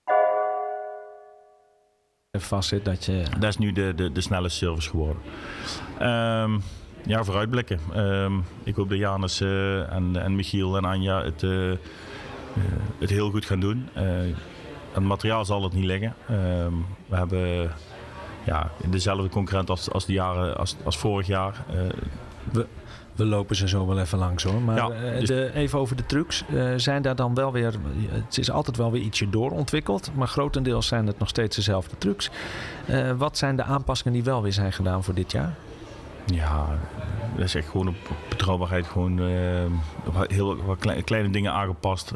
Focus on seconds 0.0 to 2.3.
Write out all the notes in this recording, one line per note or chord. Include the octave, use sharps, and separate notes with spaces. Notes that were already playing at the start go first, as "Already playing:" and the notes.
G#4 C5 D#5 F5 F#5 B5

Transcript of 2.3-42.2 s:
het vast zit. Dat je, Dat is nu de, de, de snelle service geworden. Ehm, ja, vooruitblikken. Ehm, ik hoop dat Janus en, en Michiel en Anja het, het heel goed gaan doen. Eh, het materiaal zal het niet liggen. Ehm, we hebben ja, dezelfde concurrent als, als, de jaren, als, als vorig jaar. Eh, we, we lopen ze zo wel even langs hoor. Maar Ja, eh, dus- de, even over de trucks. Eh, zijn daar dan wel weer, het is altijd wel weer ietsje doorontwikkeld. Maar grotendeels zijn het nog steeds dezelfde trucks. Eh, wat zijn de aanpassingen die wel weer zijn gedaan voor dit jaar? Ja, dat is echt gewoon op betrouwbaarheid. Gewoon eh, heel wat klei- kleine dingen aangepast.